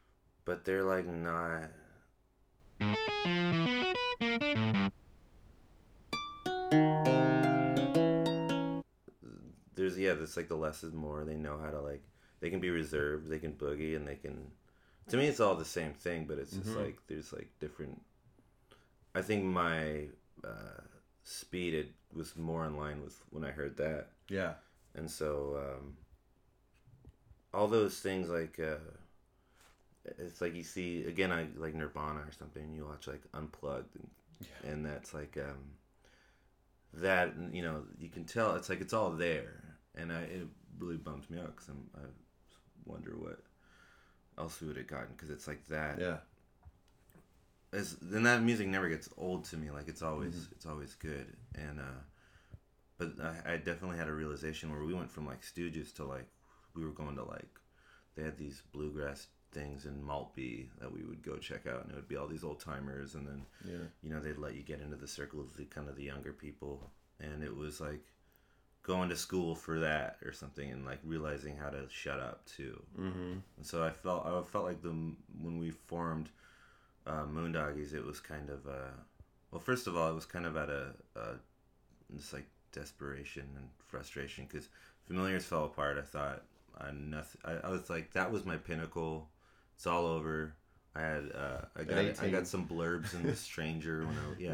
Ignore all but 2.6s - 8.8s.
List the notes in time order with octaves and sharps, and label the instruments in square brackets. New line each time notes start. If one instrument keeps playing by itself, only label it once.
[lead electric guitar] G#2
A4
G#4
F3
E3
B3
F#4
B4
A#3
D4
A2
G2
[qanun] D6
F#4
D#3
C3
F5
C#4
E3
A#5
C#4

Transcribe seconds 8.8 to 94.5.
There's yeah, there's like the less is more. They know how to like they can be reserved, they can boogie, and they can. To me, it's all the same thing, but it's just like there's like different. I think my uh, speed it was more in line with when I heard that yeah and so um, all those things like uh, it's like you see again I like Nirvana or something you watch like Unplugged and, and that's like um, that you know you can tell it's like it's all there and I, it really bums me out because I wonder what else we would have gotten because it's like that yeah as then that music never gets old to me. Like it's always it's always good. And uh but I, I definitely had a realization where we went from like Stooges to like we were going to like they had these bluegrass things in Maltby that we would go check out, and it would be all these old timers, and then yeah you know they'd let you get into the circle of the kind of the younger people, and it was like going to school for that or something and like realizing how to shut up too. Mm-hmm. And so I felt I felt like the when we formed uh, Moondoggies, it was kind of uh, well, first of all, it was kind of at a, a just like desperation and frustration because Familiars fell apart. I thought I nothing. I, I was like that was my pinnacle. It's all over. I had uh, I got I got some blurbs in the Stranger when I yeah,